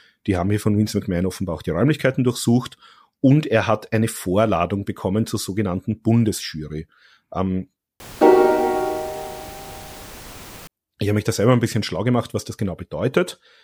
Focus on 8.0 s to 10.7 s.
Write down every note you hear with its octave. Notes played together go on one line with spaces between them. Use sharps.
D#4 F#4 G4 A#4